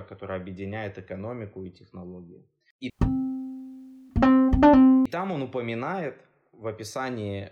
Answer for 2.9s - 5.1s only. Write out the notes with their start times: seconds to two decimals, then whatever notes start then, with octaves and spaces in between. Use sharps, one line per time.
3.01 C4
4.16 A#3
4.22 C4
4.53 C4
4.62 D4
4.73 C4